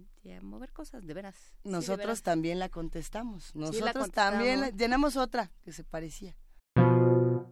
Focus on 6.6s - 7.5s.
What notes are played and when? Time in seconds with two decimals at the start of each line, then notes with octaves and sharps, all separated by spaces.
6.76 B2 F3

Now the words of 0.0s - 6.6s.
y a mover cosas de veras Sí, de Nosotros veras. también la contestamos. la Nosotros contestamos. también la- llenamos otra que se parecía.